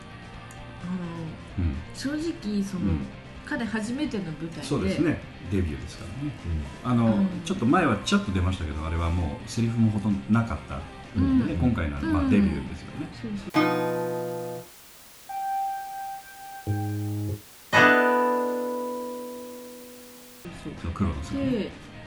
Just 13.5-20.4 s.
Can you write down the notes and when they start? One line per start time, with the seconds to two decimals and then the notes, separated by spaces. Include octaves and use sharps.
13.54 B2 F3 D#4
15.29 G5
16.67 G#2
17.73 B3 D4 E4 A4 B4 D#5